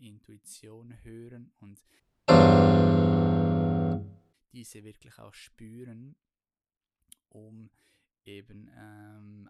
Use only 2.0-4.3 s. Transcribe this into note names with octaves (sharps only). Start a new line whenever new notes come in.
E2 G2 F#3 C5 D5 A5